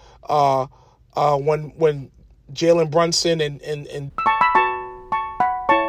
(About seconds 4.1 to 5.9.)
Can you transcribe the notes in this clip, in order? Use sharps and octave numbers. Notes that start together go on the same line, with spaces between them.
E6
A5 C#6
B5 E6
F#4 B4 A5 C#6
A5 C#6
F#5 B5
E4 C#5 A5 C#6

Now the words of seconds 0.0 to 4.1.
uh, uh, when when Jalen Brunson and, and, and